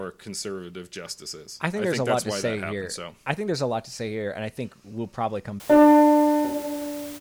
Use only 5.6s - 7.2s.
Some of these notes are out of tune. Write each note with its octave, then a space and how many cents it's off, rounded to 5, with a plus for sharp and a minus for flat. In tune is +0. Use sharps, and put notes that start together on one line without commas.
D4 +25
D4 -10